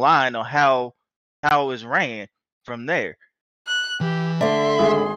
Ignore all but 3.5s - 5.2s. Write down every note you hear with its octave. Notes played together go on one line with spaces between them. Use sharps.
F#6
E3 G4
D3 A3 D5 E5 C6
G#1 G#4